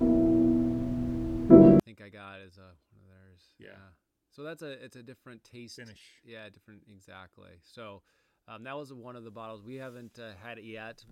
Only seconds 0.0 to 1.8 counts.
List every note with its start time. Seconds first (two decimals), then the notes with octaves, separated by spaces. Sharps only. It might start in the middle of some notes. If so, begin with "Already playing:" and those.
Already playing: B1 B2 A#3 E4
1.49 G1 G2 F#3 A#3 E4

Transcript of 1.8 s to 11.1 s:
think I got as a one of theirs. Yeah. So that's a it's a different taste Finish. Yeah, different exactly. So um, that was one of the bottles we haven't uh, had it yet,